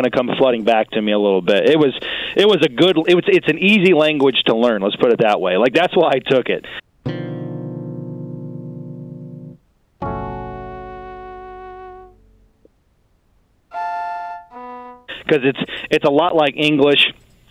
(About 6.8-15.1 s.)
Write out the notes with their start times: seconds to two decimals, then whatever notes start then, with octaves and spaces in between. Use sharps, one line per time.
7.06 B2 D3 D#3 F3
10.02 F#1 B1 B2 F3 A3 C#4 F#4
13.73 F5 A5
14.52 B3